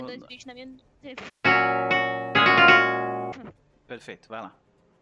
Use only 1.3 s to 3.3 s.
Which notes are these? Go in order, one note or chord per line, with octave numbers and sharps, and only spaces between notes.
A#2 F#3 C#4 F#4
F#4
A#2 G#3 C#4 G#4
F#4
F4
F#4